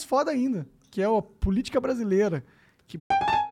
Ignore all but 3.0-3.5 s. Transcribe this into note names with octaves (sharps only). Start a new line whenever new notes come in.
G5
G#5
A5
G#5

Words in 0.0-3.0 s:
foda ainda, que é a política brasileira. Que